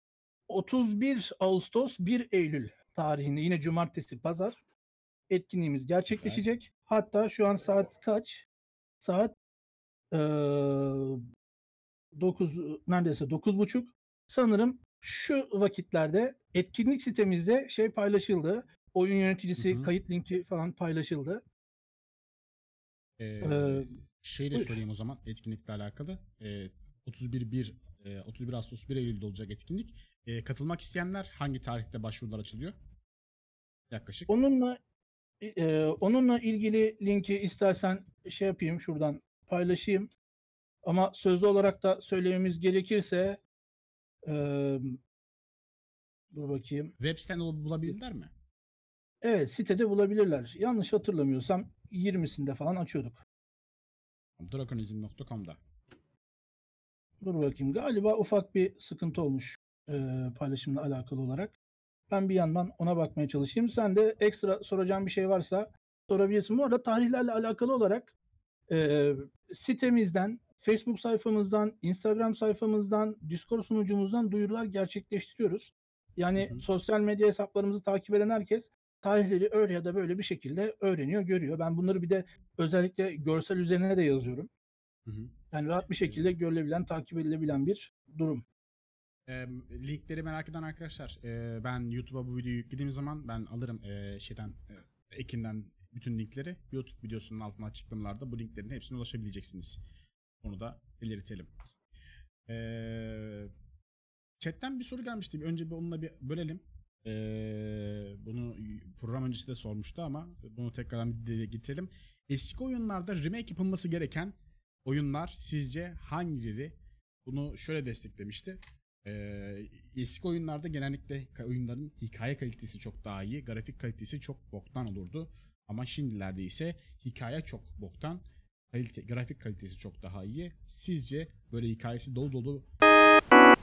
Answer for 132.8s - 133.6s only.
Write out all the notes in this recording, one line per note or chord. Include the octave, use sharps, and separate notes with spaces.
D#4 G#4 D#5
B3 C#4 D4 E4 F#4 B4